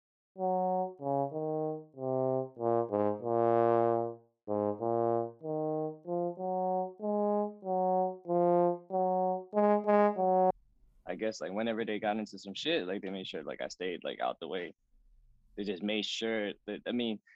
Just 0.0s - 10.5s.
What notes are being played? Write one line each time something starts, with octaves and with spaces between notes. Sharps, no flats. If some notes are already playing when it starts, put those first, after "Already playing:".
F#3
C#3
D#3
C3
A#2
G#2
A#2
G#2
A#2
D#3
F3
F#3
G#3
F#3
F3
F#3
G#3
G#3
F#3